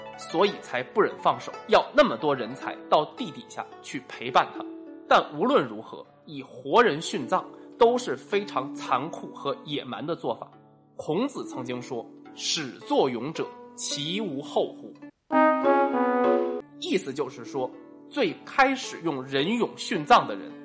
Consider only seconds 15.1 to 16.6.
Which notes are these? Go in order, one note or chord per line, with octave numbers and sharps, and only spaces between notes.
C4 D#4
C#4 F4 G#4 C#5
B3 C4
F4 G#4 C#5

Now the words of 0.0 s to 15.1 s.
所以才不忍放手，要那么多人才到地底下去陪伴他。但无论如何，以活人殉葬都是非常残酷和野蛮的做法。孔子曾经说：“始作俑者，其无后乎？”